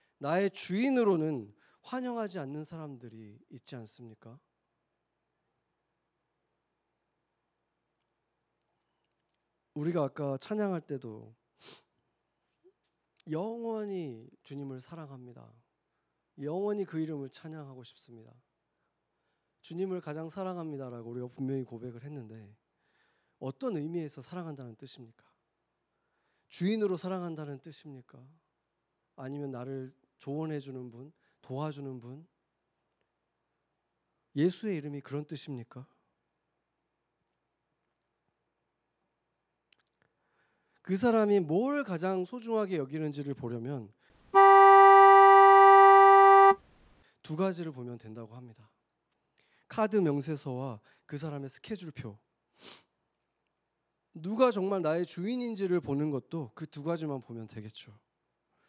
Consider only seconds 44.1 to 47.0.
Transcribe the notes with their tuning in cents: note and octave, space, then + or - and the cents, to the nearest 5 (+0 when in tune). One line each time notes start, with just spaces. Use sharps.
G4 +0 B5 -30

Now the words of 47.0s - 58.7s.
두 가지를 보면 된다고 합니다. 카드 명세서와 그 사람의 스케줄표. 누가 정말 나의 주인인지를 보는 것도 그 두 가지만 보면 되겠죠.